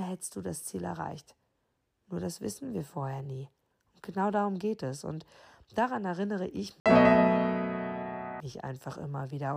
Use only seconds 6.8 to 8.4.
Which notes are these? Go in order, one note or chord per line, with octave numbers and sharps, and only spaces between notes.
B2 F#3 A3 E5
D#5
E5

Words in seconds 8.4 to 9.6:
mich einfach immer wieder.